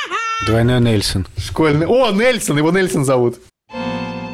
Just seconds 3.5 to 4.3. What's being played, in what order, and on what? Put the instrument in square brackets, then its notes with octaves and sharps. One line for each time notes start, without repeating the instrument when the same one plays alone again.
[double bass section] A1 F3 G3 [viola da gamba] A#3 B3 [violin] C5 A5